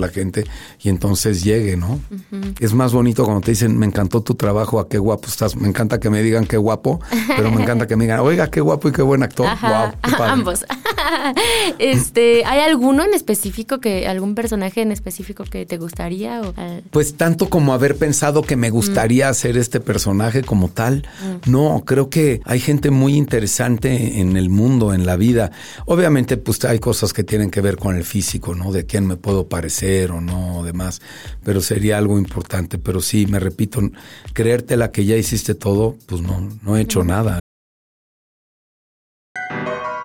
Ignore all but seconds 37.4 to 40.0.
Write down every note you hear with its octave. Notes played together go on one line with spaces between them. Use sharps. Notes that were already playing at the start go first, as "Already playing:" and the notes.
F#5 F#6 G6 B6 C7
D#2 B2 G3
B4 D#5 C6 C#6
B5 C#6 F6